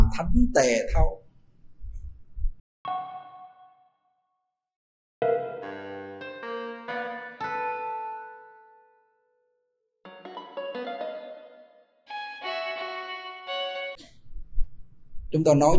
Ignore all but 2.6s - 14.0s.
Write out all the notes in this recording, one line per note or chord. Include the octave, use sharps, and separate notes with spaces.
F#5 C#6
A#4 B4 E5 F5
G2
C5
A#3
A#3 B3 D5 F5
A4 B4
F#3
F#4
B5
C#5
B3
F5
D#5
G#5
F#4 E5
F#4
C#5 F#5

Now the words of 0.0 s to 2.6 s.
thánh tề thâu